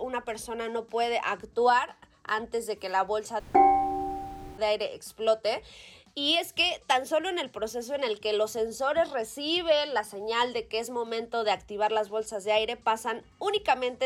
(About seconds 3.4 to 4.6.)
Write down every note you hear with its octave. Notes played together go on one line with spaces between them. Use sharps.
D4 F#4 D5 G5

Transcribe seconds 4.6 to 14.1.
de aire explote. Y es que tan solo en el proceso en el que los sensores reciben la señal de que es momento de activar las bolsas de aire, pasan únicamente